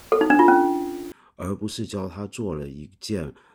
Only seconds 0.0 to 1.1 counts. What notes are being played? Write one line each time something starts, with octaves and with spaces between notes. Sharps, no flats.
A4
D#4
D4
F4
C#4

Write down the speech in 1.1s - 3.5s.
而不是教他做了一件